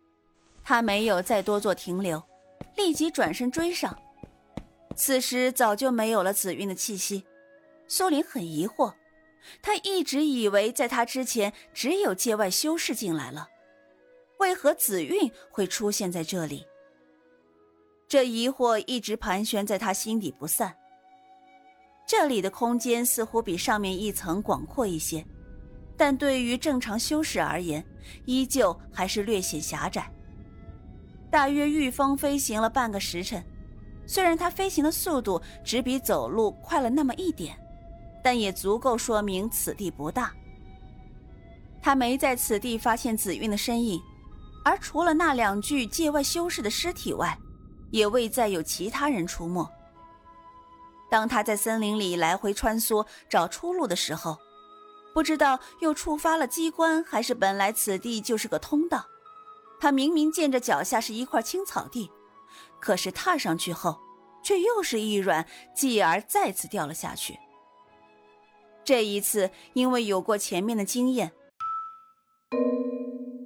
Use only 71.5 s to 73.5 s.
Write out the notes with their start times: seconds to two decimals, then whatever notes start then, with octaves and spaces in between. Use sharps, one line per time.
71.60 E6
72.52 B3 C4 A#4 B4 D5 D#5